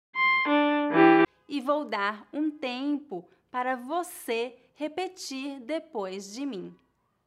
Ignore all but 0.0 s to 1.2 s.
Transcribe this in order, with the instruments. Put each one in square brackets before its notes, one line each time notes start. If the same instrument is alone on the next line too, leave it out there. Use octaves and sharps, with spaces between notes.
[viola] C6
D4
E3 G4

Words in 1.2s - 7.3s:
E vou dar um tempo para você repetir depois de mim.